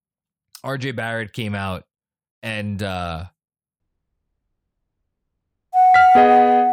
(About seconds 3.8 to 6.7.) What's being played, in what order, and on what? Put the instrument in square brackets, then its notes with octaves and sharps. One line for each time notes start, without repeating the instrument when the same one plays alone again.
[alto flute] F#5
[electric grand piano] F6 B6
B3 G#4 D#5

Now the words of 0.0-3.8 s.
RJ Barrett came out and uh,